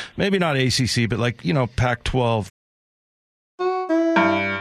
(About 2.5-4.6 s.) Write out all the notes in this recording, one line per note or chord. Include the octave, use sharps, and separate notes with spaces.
F#4
E4
G2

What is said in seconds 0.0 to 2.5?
Maybe not ACC, but like you know Pac-12.